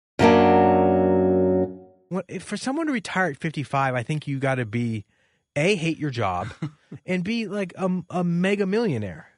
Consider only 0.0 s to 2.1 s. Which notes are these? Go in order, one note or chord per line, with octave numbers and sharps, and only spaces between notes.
F#2 F#3 A#3 D4